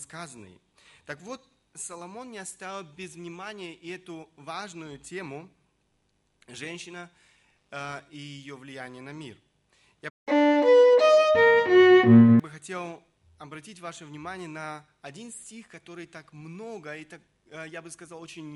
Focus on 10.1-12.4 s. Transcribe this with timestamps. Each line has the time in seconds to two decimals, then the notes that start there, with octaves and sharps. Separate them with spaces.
10.28 D4
10.65 B4
10.99 D#5
11.35 A#4
11.68 F#4
12.07 A#2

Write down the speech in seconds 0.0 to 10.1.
сказано. Так вот, Соломон не оставил без внимания эту важную тему женщина э, и ее влияние на мир. Я